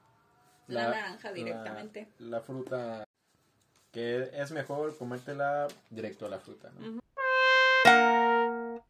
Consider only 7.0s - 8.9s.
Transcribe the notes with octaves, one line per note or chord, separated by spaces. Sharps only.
C5
A#3 A#4 F#5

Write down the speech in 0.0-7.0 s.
la, naranja directamente. La, fruta que es mejor comértela directo a la fruta,